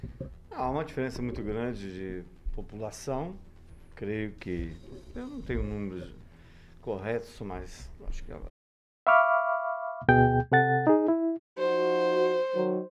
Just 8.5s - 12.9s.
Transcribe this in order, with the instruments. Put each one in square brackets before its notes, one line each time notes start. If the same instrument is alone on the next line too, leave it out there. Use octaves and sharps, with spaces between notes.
[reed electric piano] E5 F5 B5 C#6 D6 F6
D2 B2 G#4 G5 G6
C3 A4 F#5 A6
D#4 G#4
E4
[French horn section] F3 D#4 F#4 [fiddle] C5
[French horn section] D#3 F#3